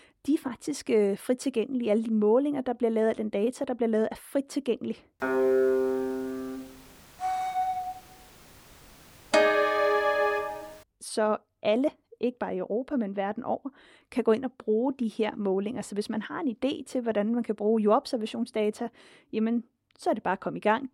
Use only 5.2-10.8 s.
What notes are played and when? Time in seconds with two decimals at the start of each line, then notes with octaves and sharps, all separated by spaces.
5.22 C3
7.20 F#5
9.34 D#4 G#4 D5 G#5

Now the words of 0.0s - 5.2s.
de er faktisk øh, frit tilgængelige. Alle de målinger, der bliver lavet, af den data, der bliver lavet, er frit tilgængelige.